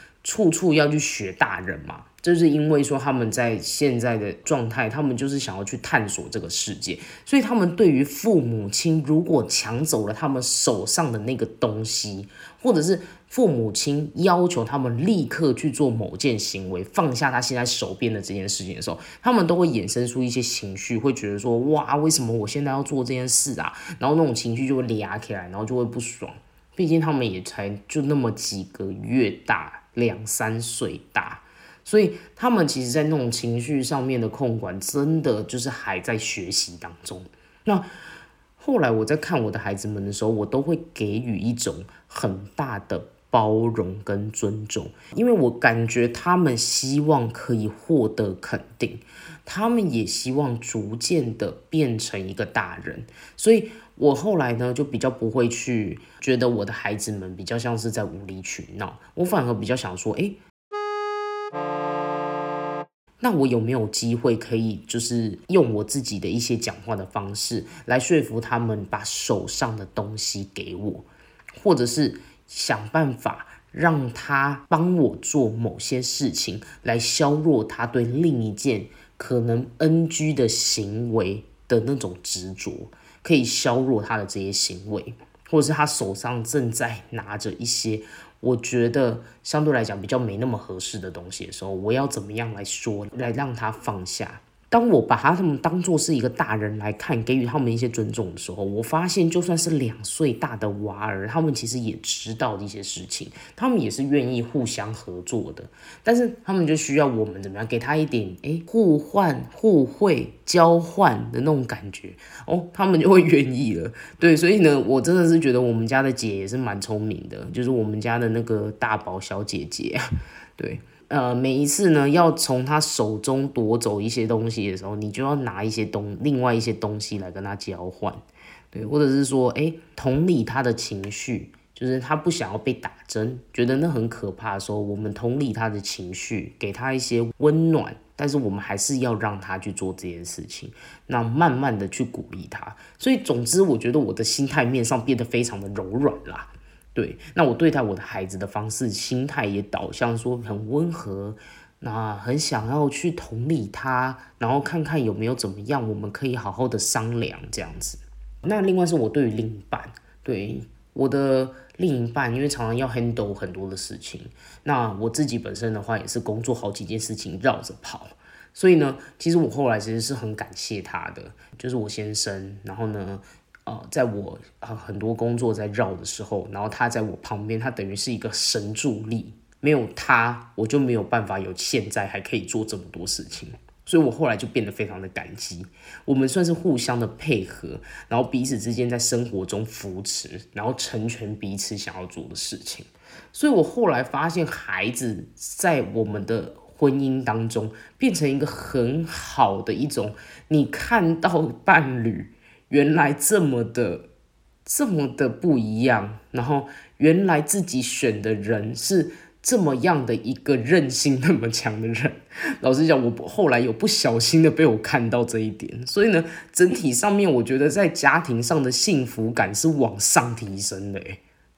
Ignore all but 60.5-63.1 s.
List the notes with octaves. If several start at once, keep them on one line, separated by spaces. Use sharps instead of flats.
G#4
D3 F3